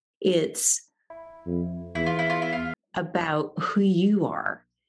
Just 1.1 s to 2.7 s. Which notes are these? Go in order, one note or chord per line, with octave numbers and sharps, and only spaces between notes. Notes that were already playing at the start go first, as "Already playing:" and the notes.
Already playing: E4
F2
E2 E4
F4
E4
F4
E4
F4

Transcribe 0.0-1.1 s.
It's